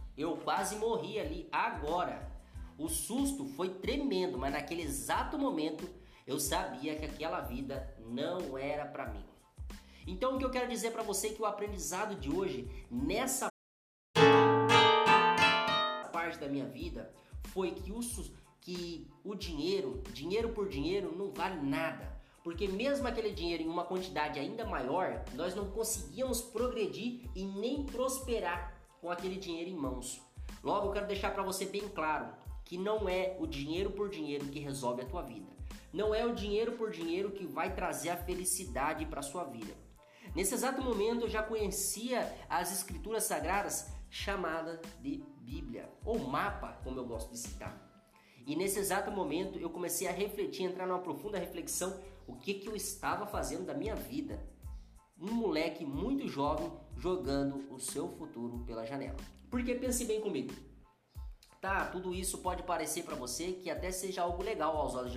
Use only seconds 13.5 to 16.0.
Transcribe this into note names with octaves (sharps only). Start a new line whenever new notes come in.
A#2 G#3 A3 C#4 D4 F#4
G3
A#3 G#4 A4 D5 D#5 G5
F3 B3 G4 A4
F4 D5 E5
D#5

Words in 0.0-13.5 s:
Eu quase morri ali agora. O susto foi tremendo, mas naquele exato momento eu sabia que aquela vida não era para mim. Então o que eu quero dizer para você é que o aprendizado de hoje nessa